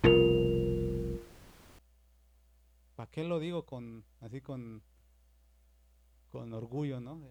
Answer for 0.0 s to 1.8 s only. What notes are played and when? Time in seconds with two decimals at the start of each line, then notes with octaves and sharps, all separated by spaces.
0.04 F1 C2 B2 F4 A#4 F7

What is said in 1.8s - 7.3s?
¿para qué lo digo con así con con orgullo, ¿no?